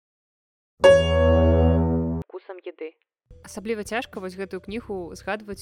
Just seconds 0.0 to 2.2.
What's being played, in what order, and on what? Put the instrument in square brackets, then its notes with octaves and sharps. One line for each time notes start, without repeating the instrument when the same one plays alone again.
[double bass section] E2 [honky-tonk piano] C#5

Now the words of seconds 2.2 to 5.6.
вкусом еды асабліва цяжка вось гэтую кнігу згадваць